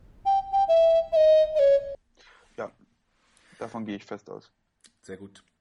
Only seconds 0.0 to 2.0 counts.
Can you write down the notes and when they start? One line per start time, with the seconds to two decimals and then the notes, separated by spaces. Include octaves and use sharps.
0.25 G5
0.52 G5
0.68 E5
1.12 E5
1.16 D#5
1.55 D#5
1.59 C#5